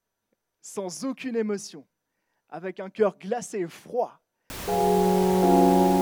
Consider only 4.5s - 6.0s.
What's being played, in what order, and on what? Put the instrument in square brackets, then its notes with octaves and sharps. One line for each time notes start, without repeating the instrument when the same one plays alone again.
[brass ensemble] F#3 [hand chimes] G#4 B4 F5 G#5
[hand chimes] C#4 F4 B4 F5 G#5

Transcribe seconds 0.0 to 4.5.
sans aucune émotion, avec un cœur glacé et froid,